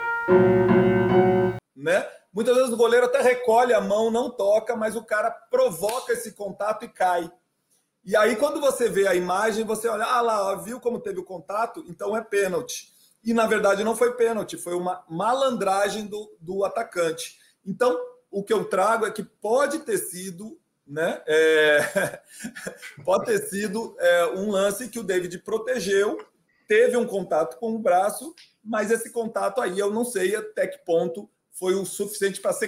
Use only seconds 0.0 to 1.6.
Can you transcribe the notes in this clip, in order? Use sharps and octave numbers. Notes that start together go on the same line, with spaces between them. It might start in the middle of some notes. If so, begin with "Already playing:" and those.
Already playing: A#4
C2 A#2 F#3
C2 A#2 F#3
C2 A#2 F#3 F#5